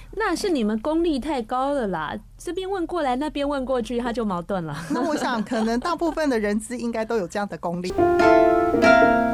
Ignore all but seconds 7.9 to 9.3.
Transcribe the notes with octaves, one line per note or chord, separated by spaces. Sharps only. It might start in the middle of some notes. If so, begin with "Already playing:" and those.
Already playing: G4
F4
E4 F4 A4 E5
A#3
C4 E4 A#4 F5
A#3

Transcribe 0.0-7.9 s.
那是你们功力太高了啦，这边问过来，那边问过去，他就矛盾了。那我想，可能大部分的人资应该都有这样的功力。